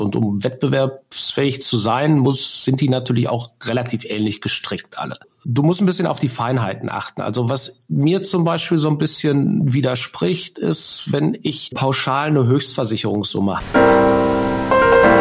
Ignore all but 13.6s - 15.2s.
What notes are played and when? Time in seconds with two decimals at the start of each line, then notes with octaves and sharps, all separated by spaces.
13.74 A2 G3 C4 A#4
14.71 C5
14.82 A#4
14.92 C5
15.03 A2 G3 A#3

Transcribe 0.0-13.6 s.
Und und um wettbewerbsfähig zu sein, muss, sind die natürlich auch relativ ähnlich gestrickt alle. Du musst ein bisschen auf die Feinheiten achten. Also was mir zum Beispiel so ein bisschen widerspricht, ist, wenn ich pauschal eine Höchstversicherungssumme